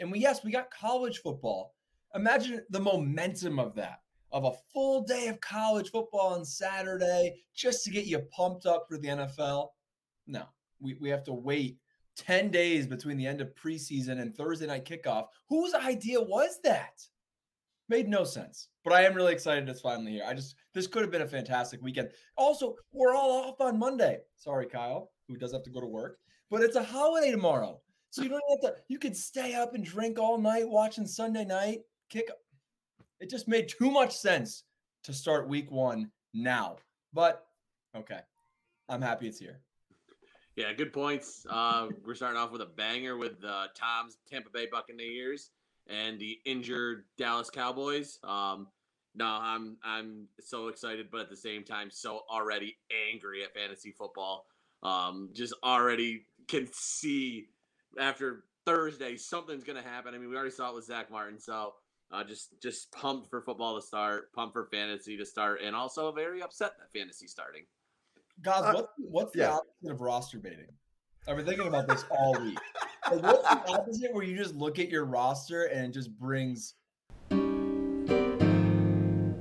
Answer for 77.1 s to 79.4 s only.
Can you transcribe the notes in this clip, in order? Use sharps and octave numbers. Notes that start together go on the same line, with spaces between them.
G3 C#4 D#4
B3 C4 G4 A#4 D5
G#2 D#3 F3 A3 C4 D#4